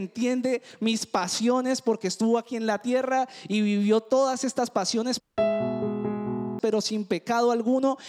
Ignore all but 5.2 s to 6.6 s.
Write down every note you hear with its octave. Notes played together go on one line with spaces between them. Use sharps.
G#3 E5
B2
G#3
G#3
B2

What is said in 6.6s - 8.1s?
pero sin pecado alguno